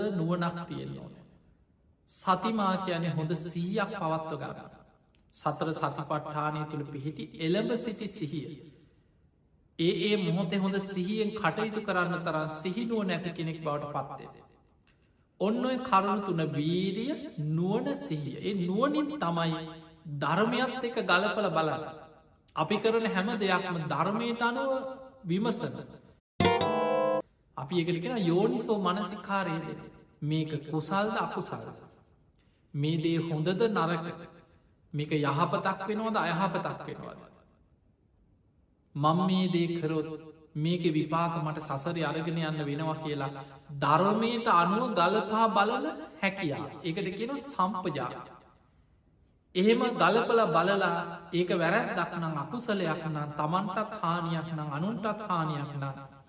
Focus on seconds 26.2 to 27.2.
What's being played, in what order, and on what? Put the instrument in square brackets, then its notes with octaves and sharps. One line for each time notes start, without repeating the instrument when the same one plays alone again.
[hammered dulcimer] A3 G4 B4 [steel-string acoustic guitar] F4 A#4
[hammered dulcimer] D3 D#3 G#3 [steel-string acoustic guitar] E4
[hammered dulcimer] C5 F#5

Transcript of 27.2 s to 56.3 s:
අපි එකලිකෙන යෝනිසෝ මනසිකාරයද මේක කුසල්ද අකුසල්ද. මේ දේ හොඳද නරක මේක යහපතක් වෙනවද අයහපතක් වෙනවාද. මං මේ දේ කරොත් මේක විපාක මට සසරි අරගෙන යන්න වෙනවා කියලා ධර්මයට අනුව ගලපා බලල හැකියා එකට කියෙන සම්පජා එහෙම ගලපල බලලා ඒක වැරැත් දක්නං අකුසලයක් නම් තමන්ටත් හානියක් නම් අනුන්ටත් හානියක් නම්